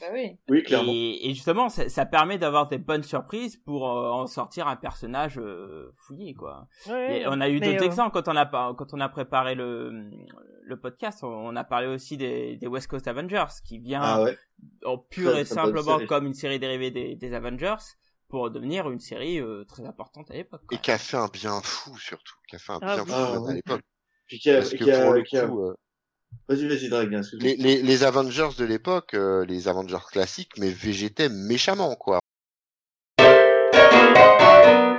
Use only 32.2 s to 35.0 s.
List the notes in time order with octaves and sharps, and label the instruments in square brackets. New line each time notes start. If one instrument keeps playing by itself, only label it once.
[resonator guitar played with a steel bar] G4 A4 A#4 C5 E5
B3 A#4 C5 C#5 D#5
A#3 B3 E4 F#4 G#4 A#4
G#3 C5 D#5 F#5
F#3 D4 F#4 E5
F#3 B3 A#4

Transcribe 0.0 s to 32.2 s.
bah oui. Oui, clairement. Et, et justement, ça, ça permet d'avoir des bonnes surprises pour euh, en sortir un personnage euh, fouillé, quoi. Et on a eu d'autres euh, exemples quand on a quand on a préparé le le podcast. On, on a parlé aussi des, des West Coast Avengers, qui vient Ah ouais. en pur et simplement comme une série dérivée des, des Avengers pour devenir une série euh, très importante à l'époque. Et qui a fait un bien fou, surtout. Qui a fait un Ah bien fou Ah à l'époque. Puis qui a, Parce que qui a, pour le qui a- coup, euh, Vas-y, vas-y, Dragon, excuse-moi. les, les, les Avengers de l'époque, euh, les Avengers classiques, mais végétaient méchamment, quoi.